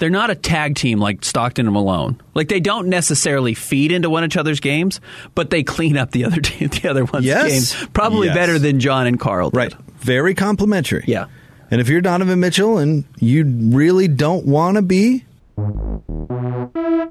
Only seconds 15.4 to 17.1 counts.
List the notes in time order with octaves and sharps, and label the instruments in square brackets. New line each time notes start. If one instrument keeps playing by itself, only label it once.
[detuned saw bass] G#2
G#1
D#1
B2
E4